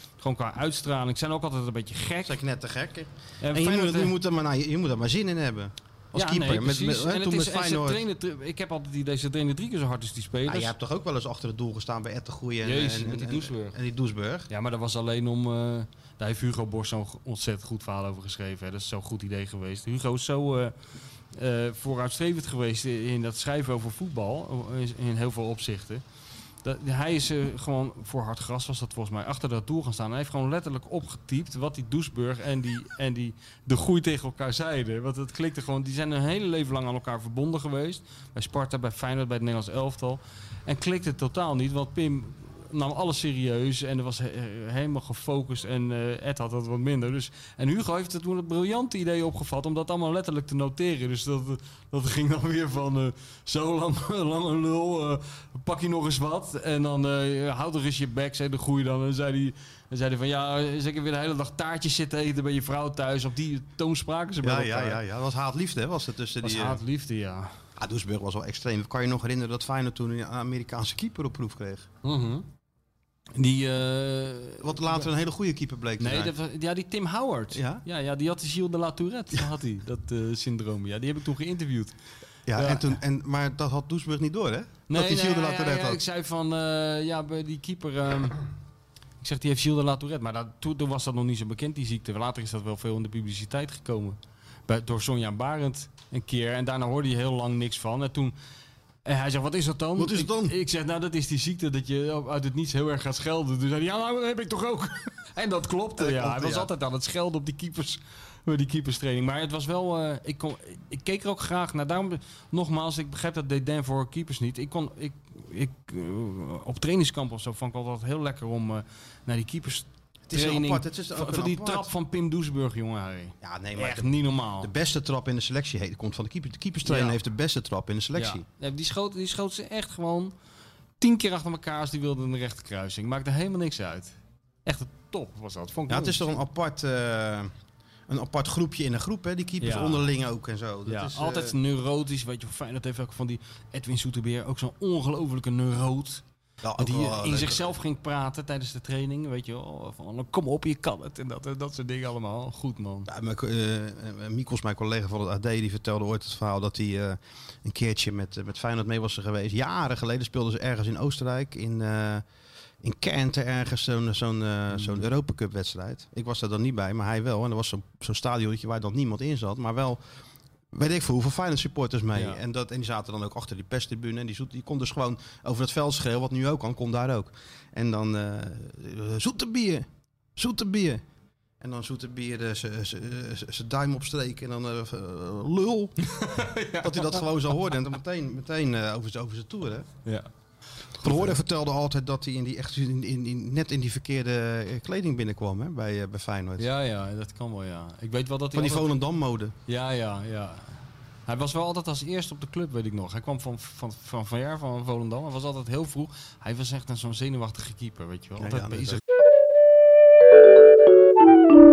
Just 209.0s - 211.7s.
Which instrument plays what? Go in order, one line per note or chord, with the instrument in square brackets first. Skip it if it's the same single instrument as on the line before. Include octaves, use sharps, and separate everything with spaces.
[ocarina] B4
[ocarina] B4 [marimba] D5
[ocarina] C#5
C#5
D5
[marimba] B4
A4
G4
A4
[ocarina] D5
[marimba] F#4 [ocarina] C#5
[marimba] E4 [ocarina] A5
[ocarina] G5
F#5
E5
[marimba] D4
[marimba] E4 [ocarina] D5